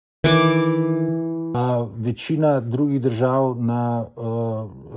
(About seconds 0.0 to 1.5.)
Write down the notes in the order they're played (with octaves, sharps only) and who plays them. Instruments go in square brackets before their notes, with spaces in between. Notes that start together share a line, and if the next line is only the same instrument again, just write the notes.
[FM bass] D#3 [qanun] E3 D6